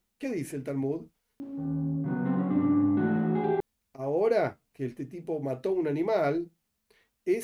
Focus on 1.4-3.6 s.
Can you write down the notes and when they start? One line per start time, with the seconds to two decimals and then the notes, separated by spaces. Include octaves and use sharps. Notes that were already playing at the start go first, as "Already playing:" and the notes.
Already playing: C#4
1.58 D#2
2.04 C#3 F#3 B3
2.25 C4
2.38 C#4
2.50 G#2 D4
2.97 E3 A3 F#4
3.35 G#4
3.44 G4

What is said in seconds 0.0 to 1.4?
¿Qué dice el Talmud?